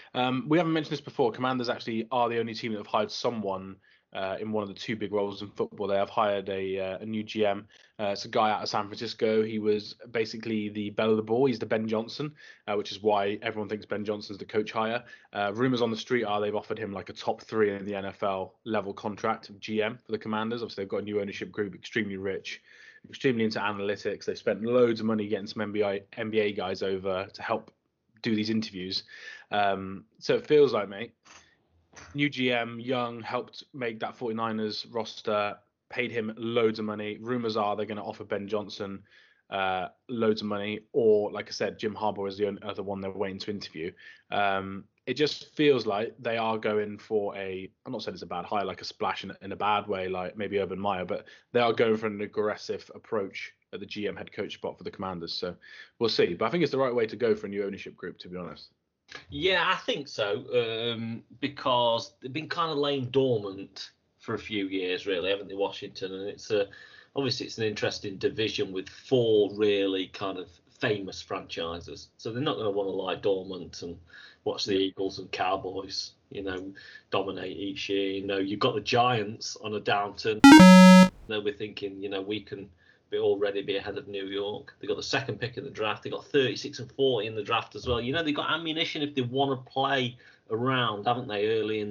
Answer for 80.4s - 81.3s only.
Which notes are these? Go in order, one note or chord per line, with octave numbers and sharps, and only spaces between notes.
C#4
D#4
F#3